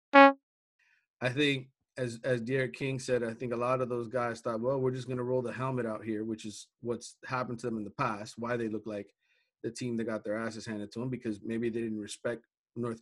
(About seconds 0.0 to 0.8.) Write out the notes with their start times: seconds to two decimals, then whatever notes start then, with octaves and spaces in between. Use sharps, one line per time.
0.15 C#4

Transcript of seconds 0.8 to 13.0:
I think as as D'Eriq King said, I think a lot of those guys thought, well, we're just going to roll the helmet out here, which is what's happened to them in the past. Why they look like the team that got their asses handed to them because maybe they didn't respect North